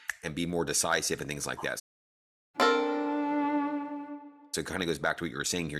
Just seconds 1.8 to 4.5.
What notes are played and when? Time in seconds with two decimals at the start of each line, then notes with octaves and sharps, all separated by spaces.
2.60 C4 D4 A4 A#4